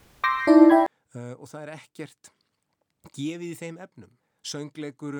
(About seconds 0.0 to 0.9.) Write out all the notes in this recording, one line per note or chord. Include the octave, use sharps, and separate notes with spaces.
C6 D6 E6 G6 A#6 C7
D#4 E4 D5 A5
E5 G5 B5 G#6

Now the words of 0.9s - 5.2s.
uh, og það er ekkert gefið í þeim efnum. Söngleikur